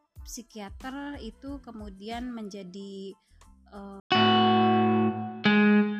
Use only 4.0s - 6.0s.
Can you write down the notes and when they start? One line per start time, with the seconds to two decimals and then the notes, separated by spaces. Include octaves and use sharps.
4.12 A2 F#4
5.45 G#3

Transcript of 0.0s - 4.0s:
psikiater itu kemudian menjadi e,